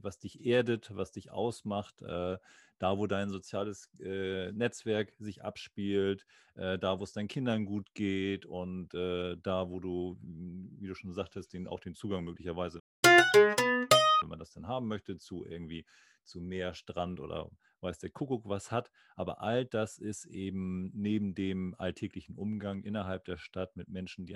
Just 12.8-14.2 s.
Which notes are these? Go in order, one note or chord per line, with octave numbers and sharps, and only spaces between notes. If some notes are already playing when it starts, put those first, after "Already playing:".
F4
F#5
G#3
B3
D#5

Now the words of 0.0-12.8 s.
was dich erdet, was dich ausmacht, äh, da, wo dein soziales äh, Netzwerk sich abspielt, äh, da, wo es deinen Kindern gut geht und äh, da, wo du, wie du schon sagtest, den, auch den Zugang möglicherweise,